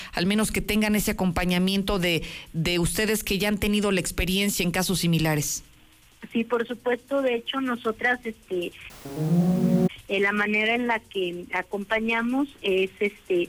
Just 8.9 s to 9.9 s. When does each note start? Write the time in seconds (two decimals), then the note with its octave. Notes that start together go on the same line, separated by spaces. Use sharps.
9.05 C#3
9.16 D#3
9.27 F3
9.39 D#2 C#3 F3 F#3 A#3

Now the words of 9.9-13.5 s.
eh, la manera en la que acompañamos es, este,